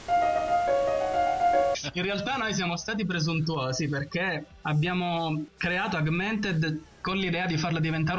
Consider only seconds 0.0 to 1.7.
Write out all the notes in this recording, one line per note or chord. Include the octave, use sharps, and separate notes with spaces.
F5
D#5
D#5
F5
C#5
D#5
F#5
F5
F#5
F5
C#5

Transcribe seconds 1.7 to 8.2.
In realtà noi siamo stati presuntuosi perché abbiamo creato Augmented con l'idea di farla diventare